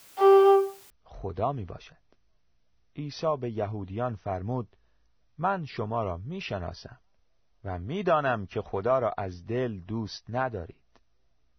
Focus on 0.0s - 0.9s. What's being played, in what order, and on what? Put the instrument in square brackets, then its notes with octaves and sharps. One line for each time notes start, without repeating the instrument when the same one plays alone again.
[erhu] G4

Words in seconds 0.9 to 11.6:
خدا می باشد عیسی به یهودیان فرمود من شما را می شناسم و می‌دانم که خدا را از دل دوست ندارید.